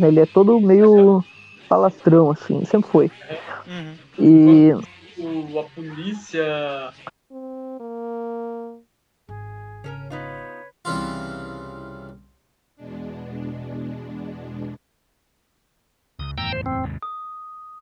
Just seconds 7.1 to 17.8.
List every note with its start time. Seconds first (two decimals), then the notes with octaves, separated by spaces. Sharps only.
7.31 C4
7.80 A#3
9.29 G#1 G#4
9.84 C#3 C#4 A4 A#4
10.10 B3 D#4 F4 B4 C#5
10.85 C2 C#3 E3 F4
12.76 E2 B2 G#3 D4
16.19 C#2 D#6
16.38 F#1 E2 A2 G5 A#5 E6
16.52 C5
16.66 C4
16.84 D#2 G#2 C3
17.03 D#6